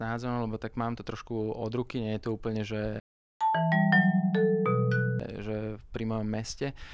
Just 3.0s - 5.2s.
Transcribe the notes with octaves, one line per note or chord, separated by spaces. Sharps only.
A5
E3
G3
F#3
A4
B2
F#6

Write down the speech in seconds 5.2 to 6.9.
že pri mojom meste,